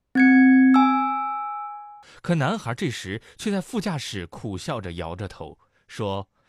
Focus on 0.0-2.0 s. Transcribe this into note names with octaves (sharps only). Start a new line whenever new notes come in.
C4 G#6 C#7
G#5 E6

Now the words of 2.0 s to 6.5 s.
可男孩这时却在副驾驶苦笑着摇着头，说